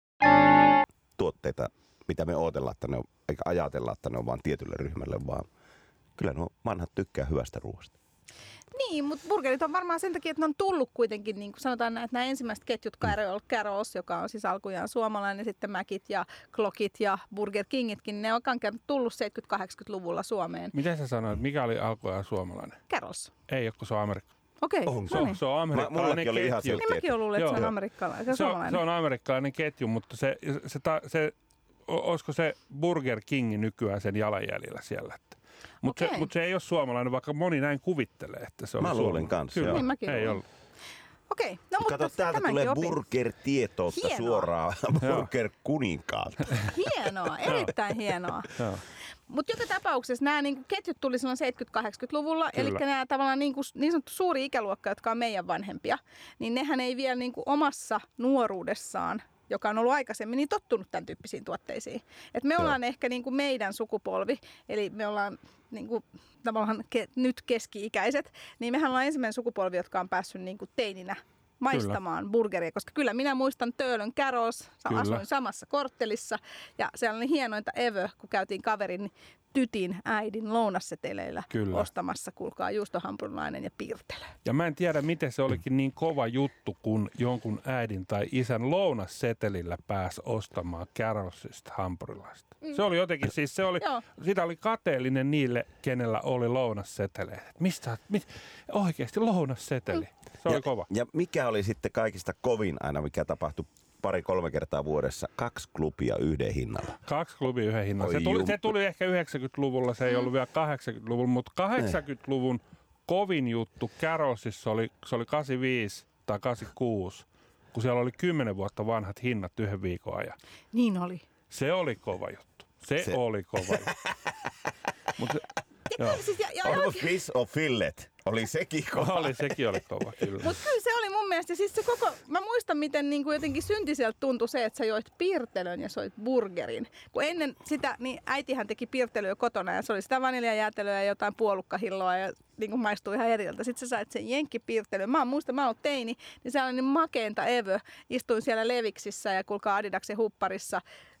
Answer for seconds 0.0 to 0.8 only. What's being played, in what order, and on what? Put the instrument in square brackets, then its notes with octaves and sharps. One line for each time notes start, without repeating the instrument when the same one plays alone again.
[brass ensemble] G#1 D4 [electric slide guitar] C#5 G#5 [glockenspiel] A5 A6 C7